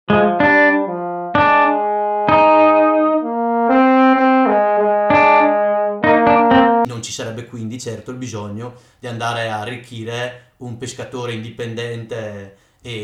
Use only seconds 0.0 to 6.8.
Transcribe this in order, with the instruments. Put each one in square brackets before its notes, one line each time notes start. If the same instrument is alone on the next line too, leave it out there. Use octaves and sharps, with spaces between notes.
[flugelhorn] F3 [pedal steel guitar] G#3
[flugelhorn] G3 [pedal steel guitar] D4
[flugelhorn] F3
[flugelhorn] G#3 [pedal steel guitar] D4
[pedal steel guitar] D#4
[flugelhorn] A#3
C4
C4
G#3
G#3
[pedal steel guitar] D4
[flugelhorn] A#3 [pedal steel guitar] D#4
[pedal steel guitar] D4
C4